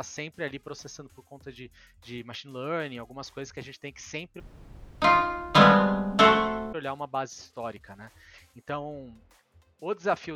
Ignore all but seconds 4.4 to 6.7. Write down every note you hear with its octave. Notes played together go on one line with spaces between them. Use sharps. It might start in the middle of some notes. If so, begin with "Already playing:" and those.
D#4 F4
F3 G3 G#3 B3 C4
A3 F#4 A4 C5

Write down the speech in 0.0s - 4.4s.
tá sempre ali processando por conta de, de machine learning, algumas coisas que a gente tem que sempre